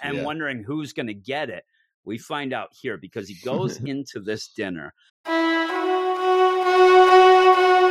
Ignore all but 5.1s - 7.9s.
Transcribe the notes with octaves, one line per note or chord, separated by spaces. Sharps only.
E4
F#4
F#4
F#4
F#4
F#4